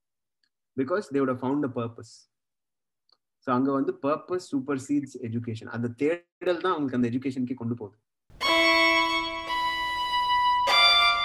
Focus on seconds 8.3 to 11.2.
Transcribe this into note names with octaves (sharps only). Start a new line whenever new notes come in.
E4 C#6
B5
F5 D6